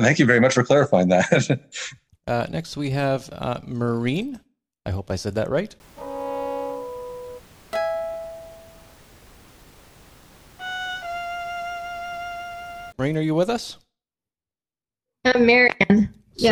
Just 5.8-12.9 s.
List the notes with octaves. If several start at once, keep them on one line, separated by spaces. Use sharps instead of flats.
C#4 D#4 B4
E5 G#5
F#5
F5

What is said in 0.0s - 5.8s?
Thank you very much for clarifying that. uh, next, we have uh, Maureen. I hope I said that right.